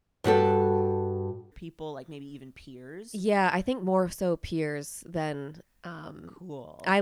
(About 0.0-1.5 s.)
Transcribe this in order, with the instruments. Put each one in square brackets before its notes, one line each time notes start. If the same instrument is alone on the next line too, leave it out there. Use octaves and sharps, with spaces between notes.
[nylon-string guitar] G2 G3 F#4 A4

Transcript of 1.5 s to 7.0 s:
people like maybe even peers Yeah, I think more so peers than um cool I